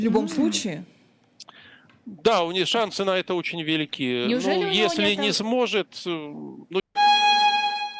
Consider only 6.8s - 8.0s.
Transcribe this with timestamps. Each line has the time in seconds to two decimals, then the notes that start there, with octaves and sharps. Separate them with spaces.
6.97 G#5